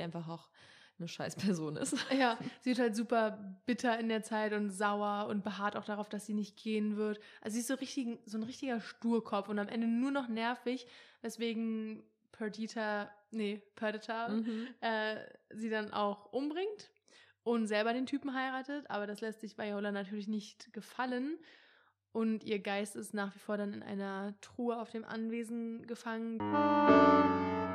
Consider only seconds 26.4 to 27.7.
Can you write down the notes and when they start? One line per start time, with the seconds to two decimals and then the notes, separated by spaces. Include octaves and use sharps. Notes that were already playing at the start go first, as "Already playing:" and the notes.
Already playing: G#2
26.52 D4
26.88 F#2 A4
27.24 A4